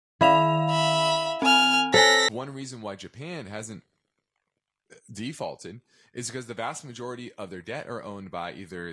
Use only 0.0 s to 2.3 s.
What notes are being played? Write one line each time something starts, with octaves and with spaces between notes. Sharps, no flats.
D#3 E4 F5 F7
E5 B5
C4 G#5 F6
A4 C5 C#5 G#5 A#6 B6